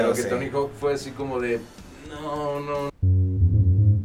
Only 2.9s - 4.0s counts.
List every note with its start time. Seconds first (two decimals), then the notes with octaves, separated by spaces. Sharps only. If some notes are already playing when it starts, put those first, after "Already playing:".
3.02 F#2
3.40 E2
3.54 G#2
3.60 F#2
3.78 G#2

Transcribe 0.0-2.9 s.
pero que sí. Tony Hawk fue así como de no, no,